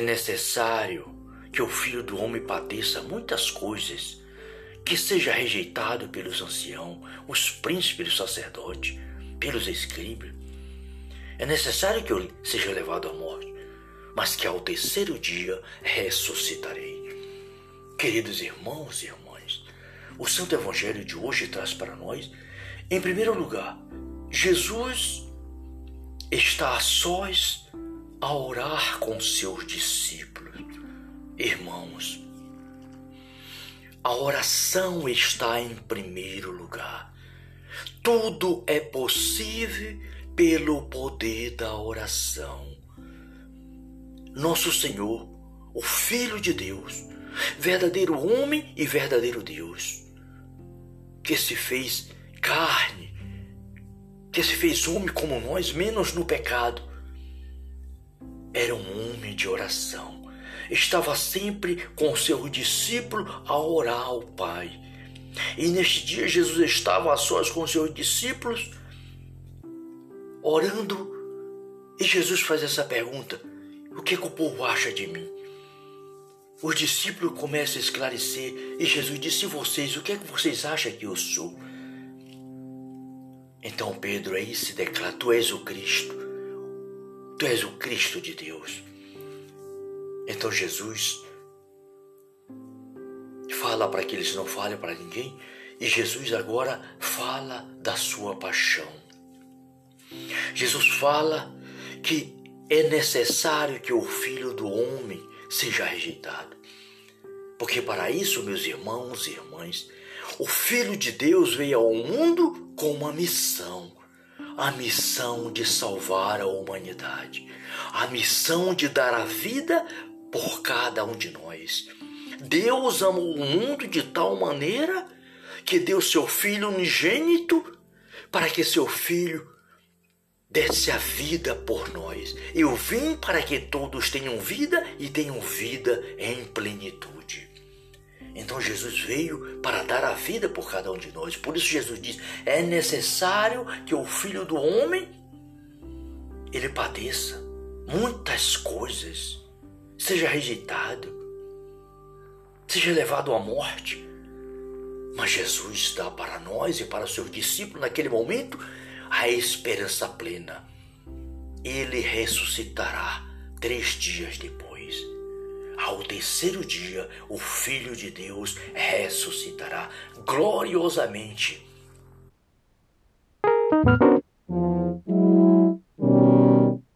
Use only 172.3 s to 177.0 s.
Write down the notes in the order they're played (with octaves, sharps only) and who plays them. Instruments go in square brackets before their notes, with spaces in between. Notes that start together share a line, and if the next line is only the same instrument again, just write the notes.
[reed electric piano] G#4 A#4
D#4
E2 A2 B3 F6
B3 C#4 D4 F#4 A#4 C5
[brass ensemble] E2 F3
F#3 G#3 E4
B2 D#3 G3 C#4